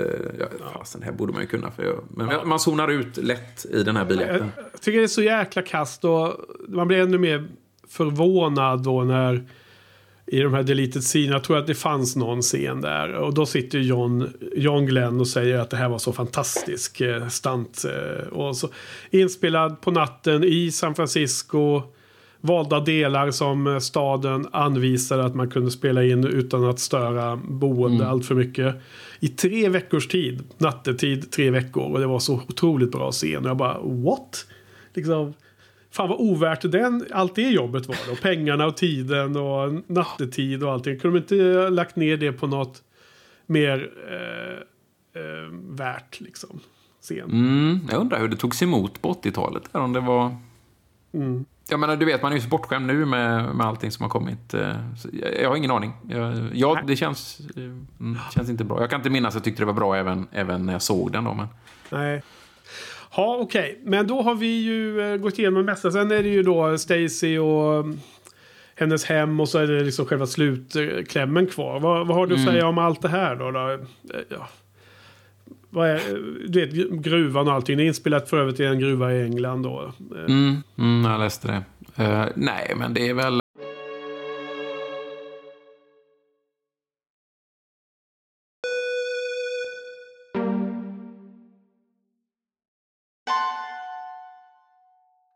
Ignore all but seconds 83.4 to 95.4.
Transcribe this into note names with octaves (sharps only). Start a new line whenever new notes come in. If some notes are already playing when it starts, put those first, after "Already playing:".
D3 C#5
B4
G3 A#3
F#5 A5 C6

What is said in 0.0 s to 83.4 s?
eh, Ja, fasen, det här borde man ju kunna. För jag, men man zonar ut lätt i den här Jag, biljakten. jag tycker det är så jäkla kast och man blir ännu mer förvånad då när i de här deleted scene, jag tror att det fanns någon scen där. Och då sitter John, John Glenn och säger att det här var så fantastisk eh, stunt. Eh, och så inspelad på natten i San Francisco. Valda delar som eh, staden anvisade att man kunde spela in utan att störa boende allt för mycket. I tre veckors tid. Nattetid, tre veckor. Och det var så otroligt bra scen. Och jag bara, what? Liksom, fan vad ovärt den, allt det jobbet var då. Pengarna och tiden och nattetid och allting. Kunde de inte ha lagt ner det på något mer eh, eh, värt liksom? Scen. Mm, jag undrar hur det togs emot på 80-talet. där, Om det var... Mm. Jag menar, du vet, man är ju så bortskämd nu med, med allting som har kommit. eh, Jag, jag har ingen aning. Jag, ja, Nej. det känns, eh, mm, känns inte bra. Jag kan inte minnas att jag tyckte det var bra även, även när jag såg den. Då, men... Nej. Ja, okej. Men då har vi ju eh, gått igenom mesta. Sen är det ju då Stacy och mm, hennes hem och så är det liksom själva slutklämmen kvar. Vad, vad har du att säga om allt det här då? då? Eh, Ja. Vad är, eh, du vet, gruvan och allting. Det är inspelat för övrigt i en gruva i England då. Mm, mm, jag läste det. Eh, nej, men det är väl...